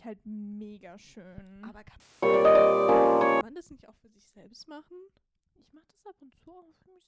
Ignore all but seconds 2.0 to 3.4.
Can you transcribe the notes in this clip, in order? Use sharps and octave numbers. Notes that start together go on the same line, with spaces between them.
A#2 G3 C4 C#5
D5
D#5
D5
F3 A#3 C#4
C#5